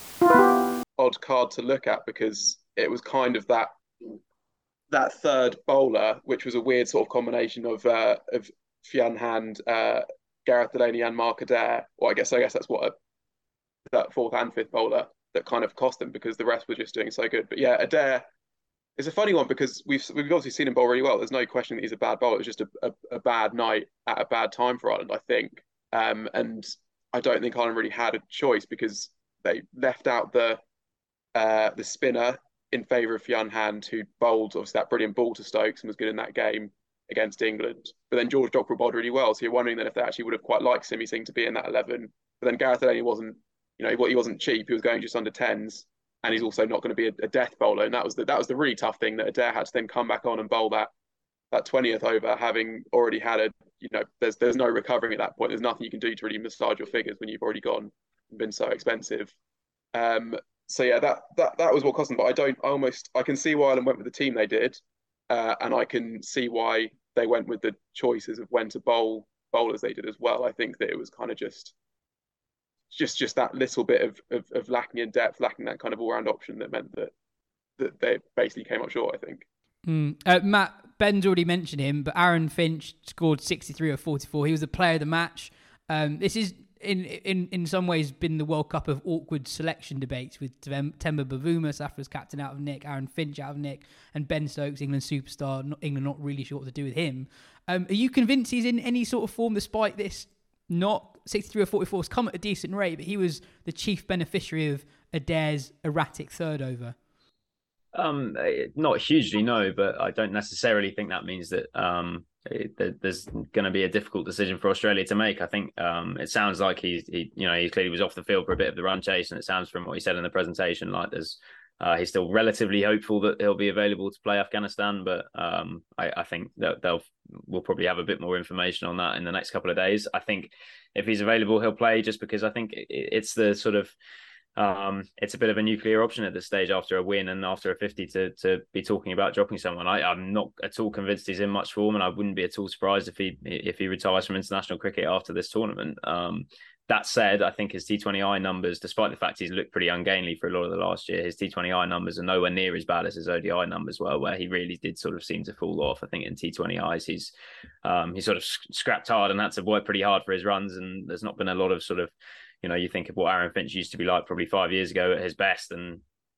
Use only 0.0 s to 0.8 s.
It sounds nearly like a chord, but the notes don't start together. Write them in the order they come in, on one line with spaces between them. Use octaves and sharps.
F4 E4 B4 B3 G4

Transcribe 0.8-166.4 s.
odd card to look at because it was kind of that that third bowler, which was a weird sort of combination of uh, of Fionn Hand, uh, Gareth Delaney, and Mark Adair. Or I guess I guess that's what a, that fourth and fifth bowler that kind of cost them because the rest were just doing so good. But yeah, Adair is a funny one because we've we've obviously seen him bowl really well. There's no question that he's a bad bowler. It was just a, a, a bad night at a bad time for Ireland, I think. Um, and I don't think Ireland really had a choice because they left out the uh, the spinner in favour of Fionn Hand, who bowled obviously that brilliant ball to Stokes and was good in that game against England. But then George Dockrell bowled really well, so you're wondering then if they actually would have quite liked Simi Singh to be in that eleven. But then Gareth Delaney wasn't, you know, he wasn't cheap. He was going just under tens, and he's also not going to be a, a, death bowler. And that was the that was the really tough thing that Adair had to then come back on and bowl that that twentieth over, having already had a, you know, there's there's no recovering at that point. There's nothing you can do to really massage your figures when you've already gone and been so expensive. Um, so yeah, that that that was what cost them. But I don't I almost I can see why Ireland went with the team they did, uh, and I can see why they went with the choices of when to bowl bowl as they did as well. I think that it was kind of just just just that little bit of, of, of lacking in depth, lacking that kind of all round option that meant that that they basically came up short. I think. Mm. Uh, Matt Ben's already mentioned him, but Aaron Finch scored 63 or 44. He was the player of the match. Um, this is in in in some ways been the World Cup of awkward selection debates with Temba Bavuma, South Africa's captain out of Nick, Aaron Finch out of Nick, and Ben Stokes, England superstar. Not, England not really sure what to do with him. Um, are you convinced he's in any sort of form despite this? Not 63 or 44 has come at a decent rate, but he was the chief beneficiary of Adair's erratic third over. Um, not hugely, no, but I don't necessarily think that means that um, it, there's going to be a difficult decision for Australia to make. I think um, it sounds like he's he you know he clearly was off the field for a bit of the run chase, and it sounds from what he said in the presentation like there's uh, he's still relatively hopeful that he'll be available to play Afghanistan, but um, I, I, think that they'll we'll probably have a bit more information on that in the next couple of days. I think if he's available, he'll play just because I think it's the sort of um, it's a bit of a nuclear option at this stage after a win and after a 50 to to be talking about dropping someone. I, I'm not at all convinced he's in much form, and I wouldn't be at all surprised if he if he retires from international cricket after this tournament. Um, that said, I think his T20I numbers, despite the fact he's looked pretty ungainly for a lot of the last year, his T20I numbers are nowhere near as bad as his ODI numbers were, where he really did sort of seem to fall off. I think in T20Is, he's um, he sort of scrapped hard and had to work pretty hard for his runs, and there's not been a lot of sort of you know, you think of what Aaron Finch used to be like probably five years ago at his best, and